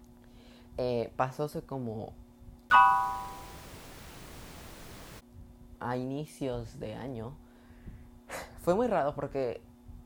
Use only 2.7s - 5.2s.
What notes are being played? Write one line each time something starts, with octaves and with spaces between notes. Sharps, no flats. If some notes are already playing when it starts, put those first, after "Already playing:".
G5 A5 B5 C#6 D#6 F#6